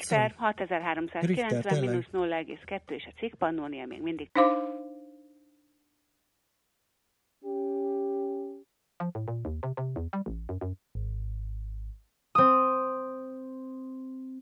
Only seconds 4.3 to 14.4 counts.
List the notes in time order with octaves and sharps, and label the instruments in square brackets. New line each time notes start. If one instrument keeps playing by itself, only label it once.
[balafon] D4 D#4 C5 F5 D6
[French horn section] C#4 G4
[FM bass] F3
A2
A#2
D#2
C3
C3
E2
G3
A1
F#2
F#2
[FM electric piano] G#1
[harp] C4 D#6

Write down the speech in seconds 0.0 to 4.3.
Richter 6390, mínusz 0,2, és a cikk Pannónia még mindig